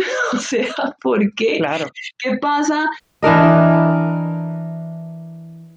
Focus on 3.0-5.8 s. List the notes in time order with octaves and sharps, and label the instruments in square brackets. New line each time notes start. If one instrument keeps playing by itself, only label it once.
[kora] E3 D4 A#4 D#5